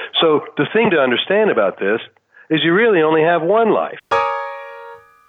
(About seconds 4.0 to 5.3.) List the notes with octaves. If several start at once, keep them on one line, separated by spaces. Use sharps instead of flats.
A#4 C#5 G#5 D6 D#6 G#6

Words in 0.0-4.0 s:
So the thing to understand about this is you really only have one life,